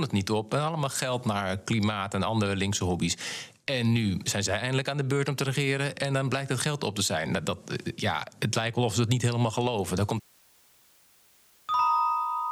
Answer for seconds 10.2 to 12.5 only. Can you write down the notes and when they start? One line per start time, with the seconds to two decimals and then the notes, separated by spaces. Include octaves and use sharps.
11.69 D#6
11.74 B5
11.79 A#5